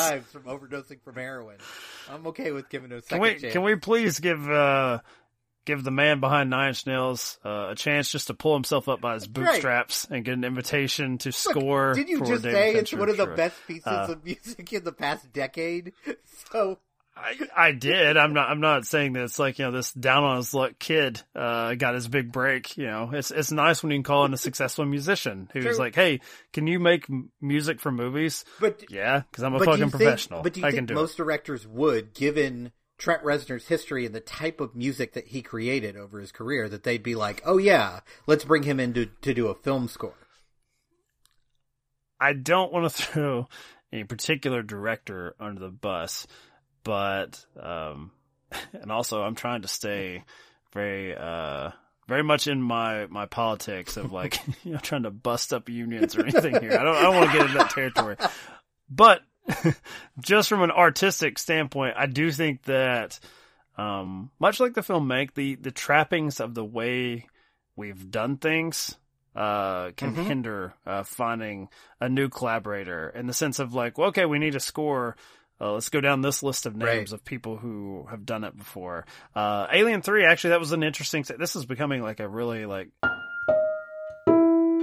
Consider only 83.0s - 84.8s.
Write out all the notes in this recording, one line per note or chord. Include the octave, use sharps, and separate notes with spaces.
F6
D#5
E4